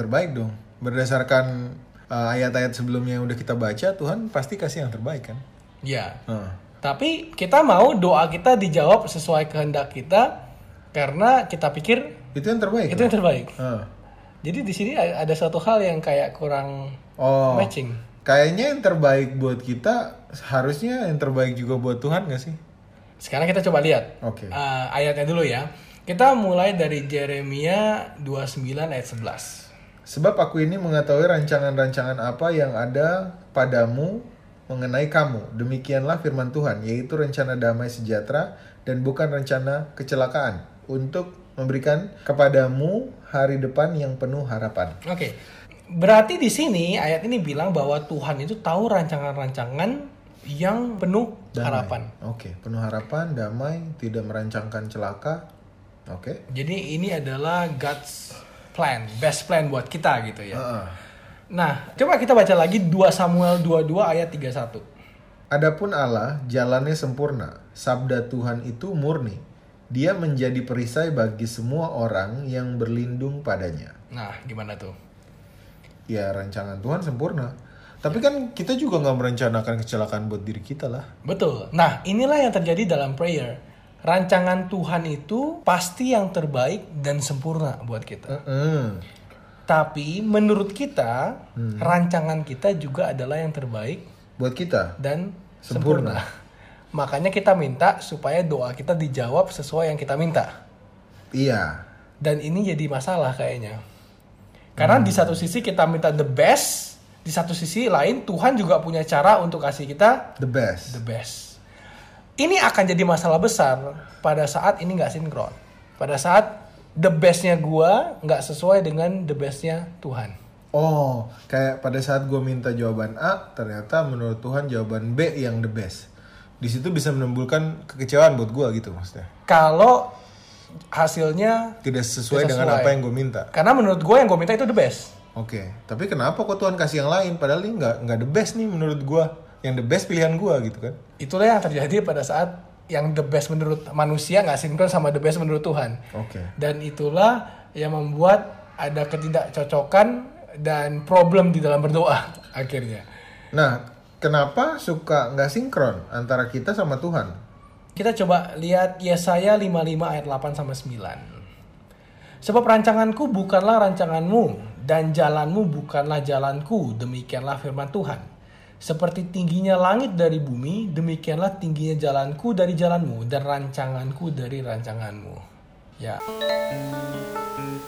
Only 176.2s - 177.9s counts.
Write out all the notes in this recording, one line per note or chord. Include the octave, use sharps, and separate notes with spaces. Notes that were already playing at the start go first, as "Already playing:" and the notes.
Already playing: A4
A3
D5
A4 E5
C#3
D4
G#3
A4
C#3